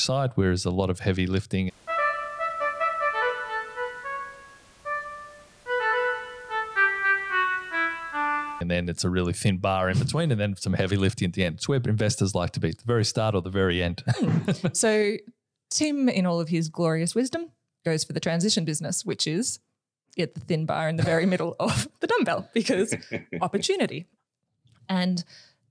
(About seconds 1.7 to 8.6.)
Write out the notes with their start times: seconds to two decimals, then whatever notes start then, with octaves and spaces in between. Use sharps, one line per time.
1.89 E5
1.98 D5
2.40 E5
2.61 D5
2.80 E5
3.01 D5
3.14 A4
3.22 B4
3.49 A4
3.76 B4
4.04 C#5
4.86 D5
5.67 B4
5.80 A4
5.93 B4
6.50 A4
6.76 G4
7.04 G4
7.31 F#4
7.73 E4
8.13 D4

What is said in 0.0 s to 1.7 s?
side, whereas a lot of heavy lifting,